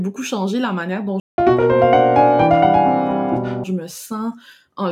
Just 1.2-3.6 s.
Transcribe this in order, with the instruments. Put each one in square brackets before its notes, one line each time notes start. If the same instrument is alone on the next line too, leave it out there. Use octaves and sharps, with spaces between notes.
[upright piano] F4
B2 F#4
A#4
A#3 C5
F5
D4 F#5
D4 G#5
E3 G5
F5
G3 F#5
G#5
C4
G3
B2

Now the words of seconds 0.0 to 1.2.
beaucoup changé la manière dont